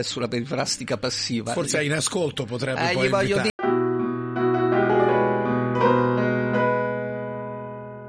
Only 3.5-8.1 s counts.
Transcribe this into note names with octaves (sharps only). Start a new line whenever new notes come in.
G4
B2 E4 F#4
B2
B2 E4 F#4
E4 F#4
G#3 F4 G4
G4
F#4 G#4
D5
G#3 B4 C#5
B2
B4
B2 A#4 C5
G#3
G#3 B4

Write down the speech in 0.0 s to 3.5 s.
sulla perifrastica passiva. Forse è in ascolto, potrebbe Eh, poi gli voglio invitarti.